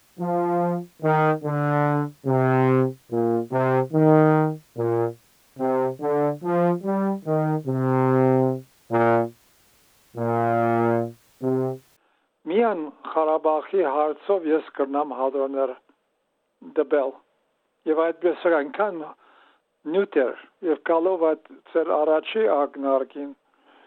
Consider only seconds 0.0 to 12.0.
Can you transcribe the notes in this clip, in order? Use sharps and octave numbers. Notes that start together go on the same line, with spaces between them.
F3
D#3
D3
C3
A#2
C3
D#3
A#2
C3
D3
F3
G3
D#3
C3
A#2
A#2
C3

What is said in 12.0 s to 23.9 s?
միան Ղարաբաղի հարցով ես կրնամ հադրոներ դբել։ Եվ այդպես այնքան նյութեր եւ կալով այդ ծեր առաջի ագնարկին